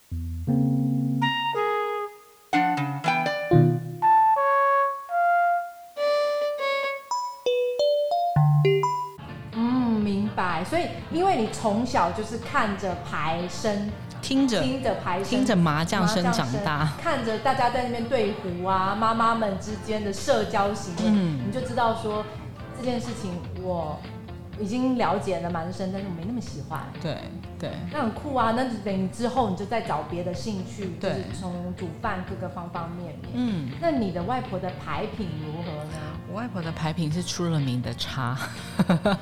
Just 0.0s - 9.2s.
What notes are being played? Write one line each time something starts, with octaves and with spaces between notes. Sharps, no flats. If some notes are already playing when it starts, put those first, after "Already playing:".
E2
C#3 A#3 C4
A#5
G#4 A#4
F3 D4 F#5
C#3
E3 B3 G5
D5
B2 D#3 F4
A5
C#5
F5
D5
C#5
B5
B4
D5
F5
D3
G4
B5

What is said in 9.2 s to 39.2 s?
嗯，明白。所以因为你从小就是看着牌声，听着听着牌声，听着麻将声长大，看着大家在那边对胡啊，妈妈们之间的社交行为，嗯你就知道说这件事情我已经了解了蛮深，但是我没那么喜欢。对对。那很酷啊！那就等于之后你就再找别的兴趣，就是从煮饭各个方方面面。嗯，那你的外婆的牌品如何呢？我外婆的牌品是出了名的差，